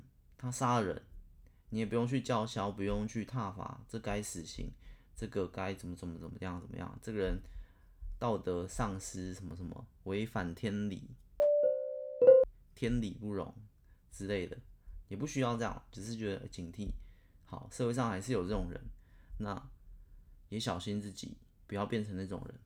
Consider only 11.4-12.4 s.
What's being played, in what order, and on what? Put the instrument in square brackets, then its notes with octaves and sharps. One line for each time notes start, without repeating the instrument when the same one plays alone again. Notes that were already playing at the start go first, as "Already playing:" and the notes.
Already playing: [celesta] D5
C5
B4
C5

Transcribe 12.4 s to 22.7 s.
天理不容之类的，也不需要这样，只是觉得警惕。好，社会上还是有这种人，那也小心自己不要变成那种人，